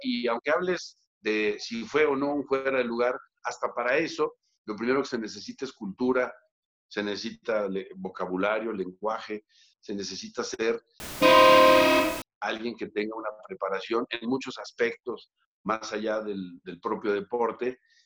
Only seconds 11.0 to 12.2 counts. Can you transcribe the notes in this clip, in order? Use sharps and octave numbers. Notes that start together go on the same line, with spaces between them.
D#4 E4 C5